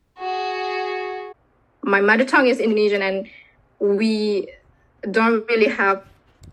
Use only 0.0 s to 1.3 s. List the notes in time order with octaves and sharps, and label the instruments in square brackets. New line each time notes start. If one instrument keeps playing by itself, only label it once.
[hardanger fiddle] F#4 G#4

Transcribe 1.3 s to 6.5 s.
my mother tongue is Indonesian, and we don't really have